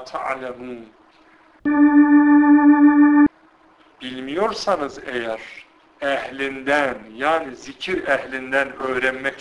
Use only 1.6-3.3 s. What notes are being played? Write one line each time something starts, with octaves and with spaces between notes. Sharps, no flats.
D4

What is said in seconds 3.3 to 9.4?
Bilmiyorsanız eğer ehlinden yani zikir ehlinden öğrenmek